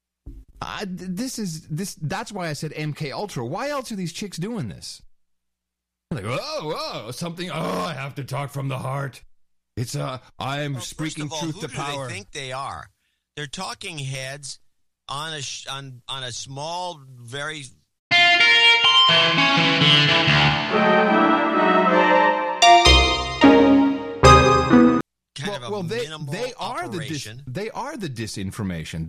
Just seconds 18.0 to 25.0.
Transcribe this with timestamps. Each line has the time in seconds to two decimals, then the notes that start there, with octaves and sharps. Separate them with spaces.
18.12 F4
18.40 A#4
18.85 C6
19.09 E3
19.38 C#4
19.57 E3
19.81 D3
20.09 E3
20.27 D2
20.70 F#3 G#3 A3 A4 D#5 G5
21.11 A#3 D4 E4 E5
21.54 F#3 G#3 D#4 F#4 E5
21.89 C5 D5 A5 A#5
22.62 F4 F5 A#5 D6
22.85 C2 C6 D#6
23.41 G#2 C#4 D#4 A#4
24.23 D#2 C3 G3 G#4 C5 D#6
24.70 E3 B3